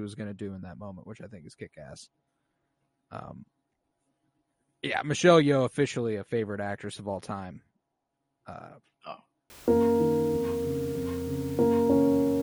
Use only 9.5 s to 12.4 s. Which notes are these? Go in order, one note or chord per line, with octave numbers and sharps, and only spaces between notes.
F#2 A#3
D#3
F2
C#3
F2
C#3
F#2 A#3
C#3 C#4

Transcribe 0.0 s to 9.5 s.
was going to do in that moment, which I think is kick ass. Um, yeah, Michelle Yeoh officially a favorite actress of all time. Uh, Oh.